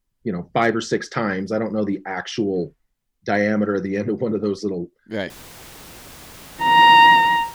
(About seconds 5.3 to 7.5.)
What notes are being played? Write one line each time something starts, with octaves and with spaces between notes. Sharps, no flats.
A#5